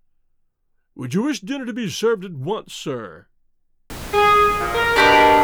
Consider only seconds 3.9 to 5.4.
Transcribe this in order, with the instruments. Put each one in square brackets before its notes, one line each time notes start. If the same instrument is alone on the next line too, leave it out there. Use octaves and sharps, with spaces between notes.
[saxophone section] G#4
A#2
A#4
[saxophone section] B2 A#4 [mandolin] D4 G4 D6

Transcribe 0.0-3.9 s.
Would you wish dinner to be served at once, sir?